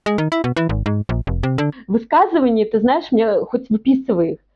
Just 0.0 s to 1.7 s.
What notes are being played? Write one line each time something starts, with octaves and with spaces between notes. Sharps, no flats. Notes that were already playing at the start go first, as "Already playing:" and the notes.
G#3
D#3
E4
B2
E3
G#1
G#2
A#1
F1
C3
D3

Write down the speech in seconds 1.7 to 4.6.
Высказывания, ты знаешь, мне хоть выписывай их,